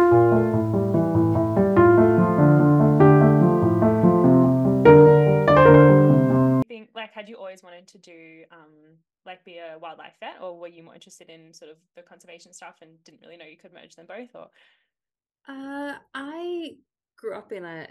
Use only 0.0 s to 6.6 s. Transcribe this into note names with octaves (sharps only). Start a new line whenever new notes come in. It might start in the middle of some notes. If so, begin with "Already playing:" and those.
Already playing: F4
A#2
A3
A2
G3
E3
A2
A2
G3
A2 F4
A3
F3
D3
D3
A3
D3 G4
A3
F3
A2
A3
F3
C3
C3
G3
D3 A#4
D3
G3
D3 D5
C5
D3 A#4
C5
G3
C3
C3